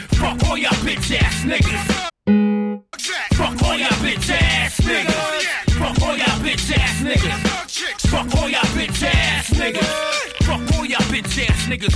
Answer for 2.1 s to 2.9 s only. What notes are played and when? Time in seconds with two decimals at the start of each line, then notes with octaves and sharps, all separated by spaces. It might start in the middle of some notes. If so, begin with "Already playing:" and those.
2.27 G#3 B4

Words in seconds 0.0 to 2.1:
Fuck all y'all bitch ass niggas.